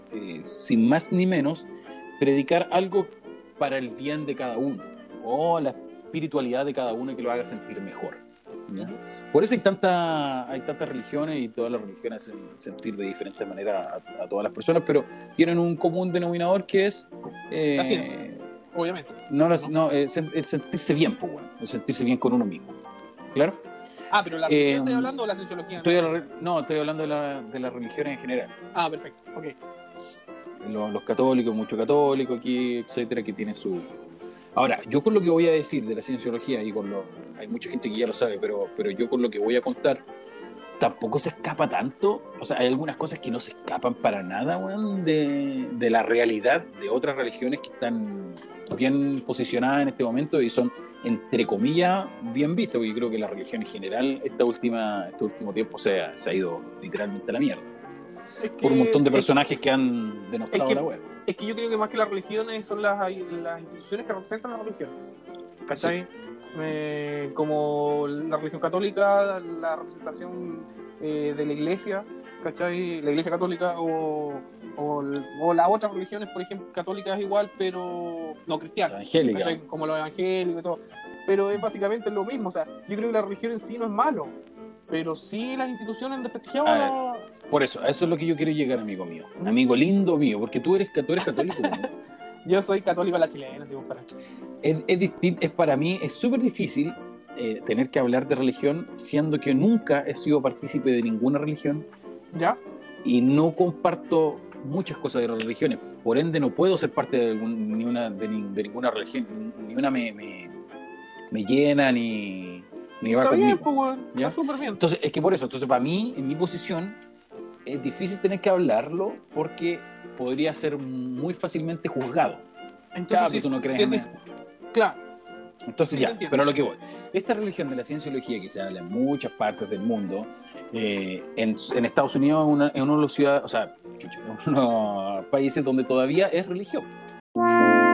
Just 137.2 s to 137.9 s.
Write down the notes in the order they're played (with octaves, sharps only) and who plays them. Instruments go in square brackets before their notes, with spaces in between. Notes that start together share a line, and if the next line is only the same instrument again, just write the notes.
[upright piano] A#2 [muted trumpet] F4
[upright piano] A3 C4 D#4